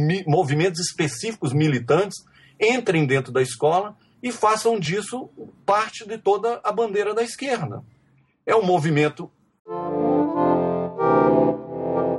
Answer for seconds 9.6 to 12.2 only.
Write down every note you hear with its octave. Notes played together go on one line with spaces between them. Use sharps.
G2 D3 F3 F4 A4
A#3
C4
D4
E4
F2 C3 F3 D4 F4
D2 C3 E3 G4 A#4
F2 C3 E3
G4 A#4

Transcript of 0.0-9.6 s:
movimentos específicos militantes entrem dentro da escola e façam disso parte de toda a bandeira da esquerda. É um movimento